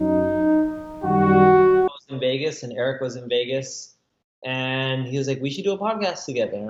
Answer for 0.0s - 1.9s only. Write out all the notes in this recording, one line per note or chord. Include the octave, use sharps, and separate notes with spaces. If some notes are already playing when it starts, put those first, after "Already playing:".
Already playing: F#2 F#3 D#4
F#2 D#3 G3 F#4